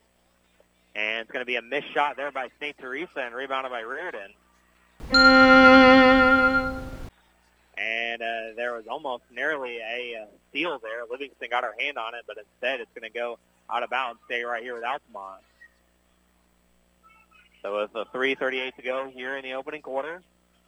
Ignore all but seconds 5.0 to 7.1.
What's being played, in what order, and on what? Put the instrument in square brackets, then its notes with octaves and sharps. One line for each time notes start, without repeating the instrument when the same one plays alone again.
[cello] C4 [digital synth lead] F6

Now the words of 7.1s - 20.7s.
And uh, there was almost nearly a uh, steal there. Livingston got her hand on it, but instead it's going to go out of bounds, stay right here with Altamont. So with a 3.38 to go here in the opening quarter,